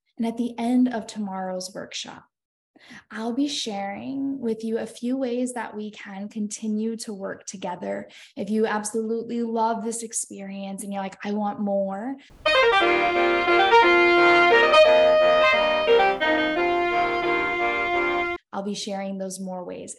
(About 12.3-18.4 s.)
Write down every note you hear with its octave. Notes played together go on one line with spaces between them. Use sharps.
D#5
C5
A#4
G4
G2 D#3 G3 A#3 F4
A#2 G3 C4
A#2 G3 A#3 F4
G4
A#4
F2 F3 A#3 F4
F2 D#3 C4
A#2 G3 C4 A#4
D#5
D#5
F2 F3 A#3 D#5
F2 F3 A#3
C5
G2 G3 A#3 D#5
F2 C3 G3 C4 A#4
G4
F2 F3 A#3 D#4
D#4
G2 F3 C4 F4
C3 D#3 A#3
G2 D#3 A#3 F4
G2 G3 A#3
G2 G3 C4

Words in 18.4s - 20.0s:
I'll be sharing those more ways.